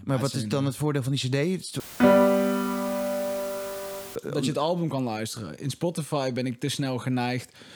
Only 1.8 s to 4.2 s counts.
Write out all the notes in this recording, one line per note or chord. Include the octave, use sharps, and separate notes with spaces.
G3 B3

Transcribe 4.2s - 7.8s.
Dat je het album kan luisteren. In Spotify ben ik te snel geneigd